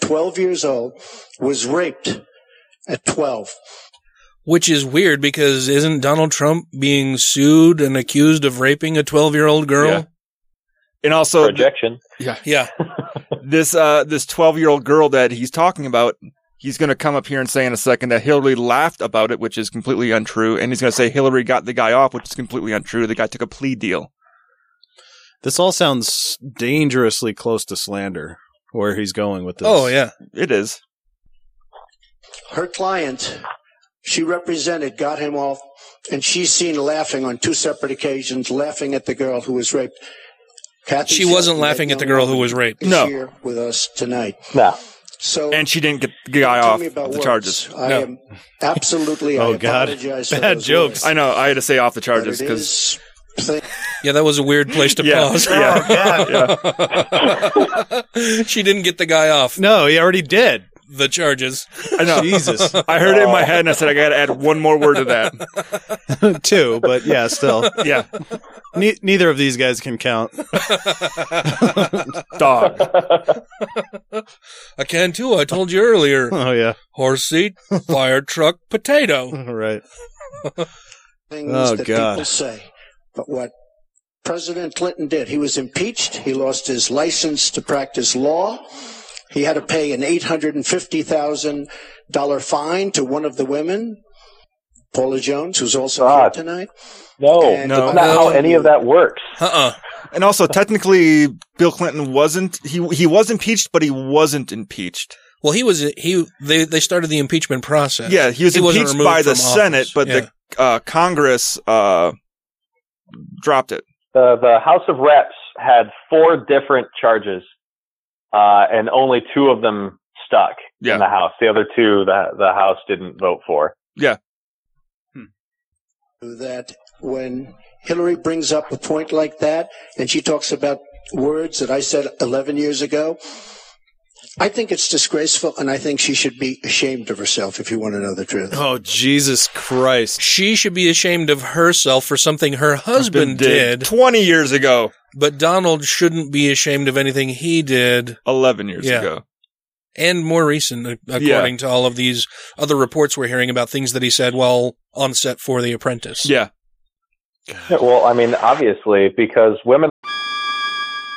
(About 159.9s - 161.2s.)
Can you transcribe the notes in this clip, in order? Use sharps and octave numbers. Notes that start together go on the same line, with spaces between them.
D6 G#6